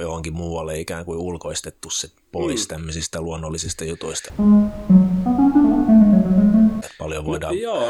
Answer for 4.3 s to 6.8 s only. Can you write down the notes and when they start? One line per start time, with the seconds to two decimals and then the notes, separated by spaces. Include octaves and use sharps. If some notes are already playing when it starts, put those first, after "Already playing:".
4.39 G#3
4.89 F#3
5.26 B3
5.38 C#4
5.55 D4
5.64 A3
5.72 B3
5.88 A3
6.01 G#3
6.12 F#3
6.25 F#3
6.38 G#3
6.54 A3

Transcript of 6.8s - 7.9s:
että paljon voidaan... No, joo,